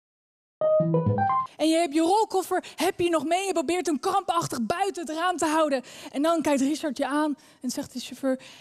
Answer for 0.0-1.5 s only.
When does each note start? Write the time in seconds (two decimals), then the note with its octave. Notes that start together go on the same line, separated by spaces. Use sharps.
0.61 D#5
0.80 E3
0.94 B4
1.06 G#2
1.18 G5
1.29 C6